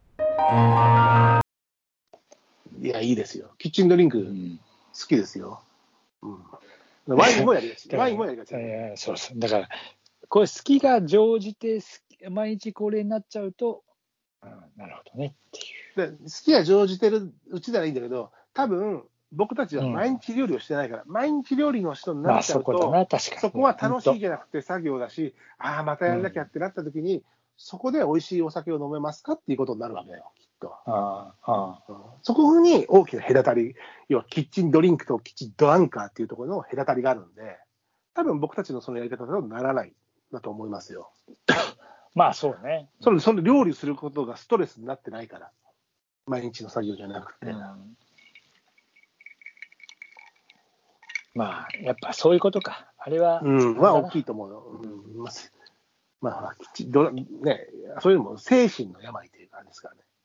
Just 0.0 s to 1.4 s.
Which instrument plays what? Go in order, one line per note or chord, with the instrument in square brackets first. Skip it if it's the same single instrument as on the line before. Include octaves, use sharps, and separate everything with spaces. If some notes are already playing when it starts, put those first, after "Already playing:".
[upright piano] D#5
G5 A#5
[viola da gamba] A#2
[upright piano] G#5 C6
[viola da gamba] A#2 [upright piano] A#5 D6
[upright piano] D6 F6
[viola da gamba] A#2
[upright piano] D#6 G6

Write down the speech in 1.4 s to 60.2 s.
いや、いいですよ。キッチンドリンク好うんきですよ。うん、ワインもやりがち。ワインもやりがち。そうそう。だから、これ好きが乗じて好き、毎日これになっちゃうと、うん、なるほどねっていう。で好きが乗じてるうちならいいんだけど、多分僕たちは毎日料理をしてないから、毎日料理の人にまあなっちゃと、そうこ。そこは楽しい本じゃなくて作業だし、ああ、またやらなきゃってなった時に、そこで美味しいお酒を飲めますかっていうことになるわけだよ、きっと。当ああ、そこに大きな隔たり、要はキッチンドリンクとキッチンドランカーっていうところの隔たりがあるんで、多分僕たちのそのやり方ではならないだと思いますよ。まあそうね。そのその料理することがストレスになってないから、毎日の作業じゃなくて。うんまあ、やっぱそういうことか。あれは、うん、は大きい。いと思うよ。うん、まあ、きちどね、そういうのも精神の病というかあれですからね。